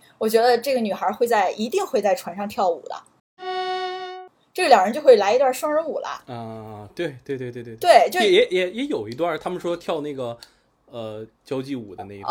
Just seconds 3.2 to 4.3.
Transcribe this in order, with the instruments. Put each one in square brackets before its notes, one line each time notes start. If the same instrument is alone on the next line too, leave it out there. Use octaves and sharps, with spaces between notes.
[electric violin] F#4 F#5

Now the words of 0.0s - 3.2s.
我觉得这个女孩会在一定会在船上跳舞的，